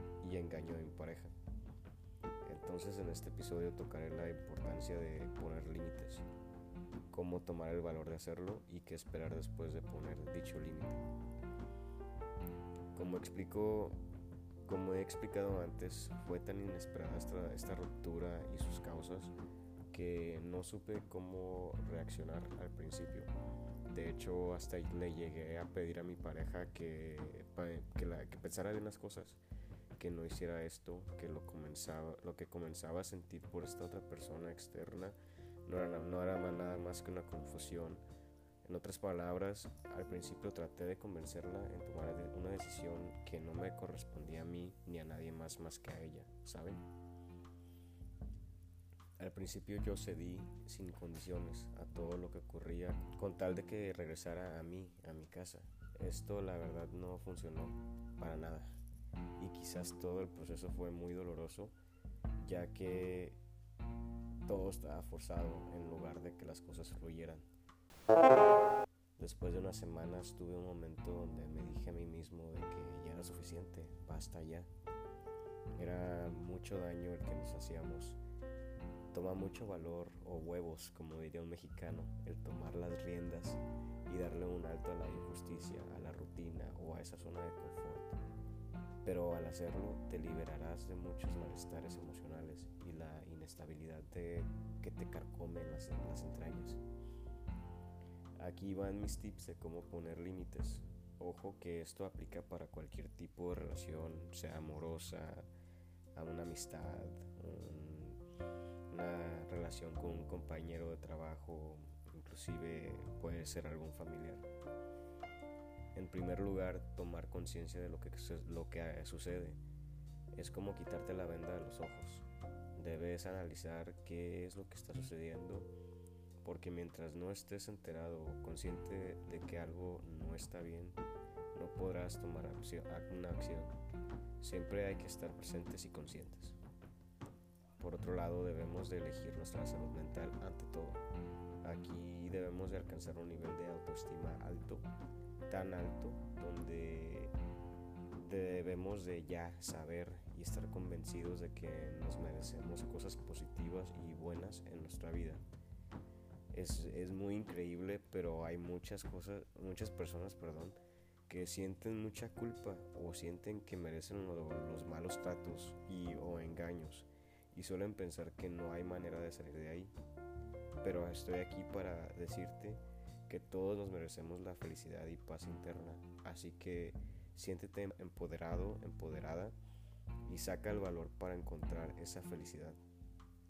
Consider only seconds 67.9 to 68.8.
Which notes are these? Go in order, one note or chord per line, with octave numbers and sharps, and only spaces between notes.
A2
E3
C4
C3
G#3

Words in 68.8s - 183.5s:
Después de unas semanas tuve un momento donde me dije a mí mismo de que ya era suficiente, basta ya. Era mucho daño el que nos hacíamos. Toma mucho valor o huevos, como diría un mexicano, el tomar las riendas y darle un alto a la injusticia, a la rutina o a esa zona de confort. Pero al hacerlo te liberarás de muchos malestares emocionales y la inestabilidad que te carcome en las entrañas. Aquí van mis tips de cómo poner límites. Ojo que esto aplica para cualquier tipo de relación, sea amorosa, a una amistad, una relación con un compañero de trabajo, inclusive puede ser algún familiar. En primer lugar, tomar conciencia de lo que, lo que sucede. Es como quitarte la venda de los ojos. Debes analizar qué es lo que está sucediendo porque mientras no estés enterado o consciente de que algo no está bien, no podrás tomar una acción. Siempre hay que estar presentes y conscientes. Por otro lado, debemos de elegir nuestra salud mental ante todo. Aquí debemos de alcanzar un nivel de autoestima alto, tan alto, donde debemos de ya saber y estar convencidos de que nos merecemos cosas positivas y buenas en nuestra vida es, muy increíble, pero hay muchas cosas, muchas personas, perdón, que sienten mucha culpa o sienten que merecen los, malos tratos y o engaños y suelen pensar que no hay manera de salir de ahí. Pero estoy aquí para decirte que todos nos merecemos la felicidad y paz interna, así que siéntete empoderado, empoderada y saca el valor para encontrar esa felicidad.